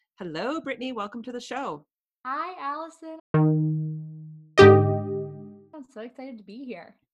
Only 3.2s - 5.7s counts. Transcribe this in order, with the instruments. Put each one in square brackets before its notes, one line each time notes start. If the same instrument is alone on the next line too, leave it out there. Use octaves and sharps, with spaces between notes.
[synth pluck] D#3
G#2 D3 G4 D#5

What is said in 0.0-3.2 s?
Hello, Brittany. Welcome to the show. Hi, Allison.